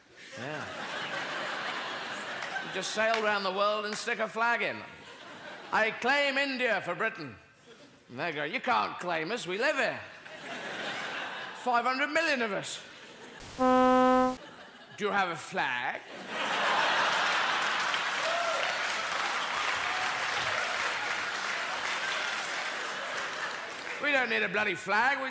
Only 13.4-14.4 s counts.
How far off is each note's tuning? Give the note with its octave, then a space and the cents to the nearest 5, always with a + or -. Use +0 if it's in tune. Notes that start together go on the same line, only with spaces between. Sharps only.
C4 -45